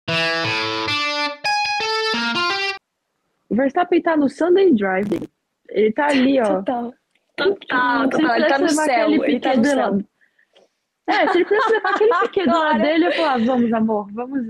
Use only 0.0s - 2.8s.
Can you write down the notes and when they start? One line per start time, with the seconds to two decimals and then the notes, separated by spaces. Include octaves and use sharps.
0.09 E3
0.44 A2
0.88 D4
1.46 G#5
1.66 G#5
1.80 A4
2.14 A#3
2.35 F4
2.50 G4